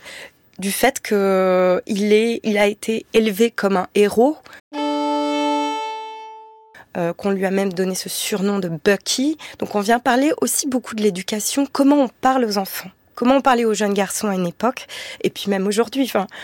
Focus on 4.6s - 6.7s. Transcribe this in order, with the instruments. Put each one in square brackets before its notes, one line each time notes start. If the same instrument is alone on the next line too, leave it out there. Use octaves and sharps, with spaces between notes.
[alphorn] D4 [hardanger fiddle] A4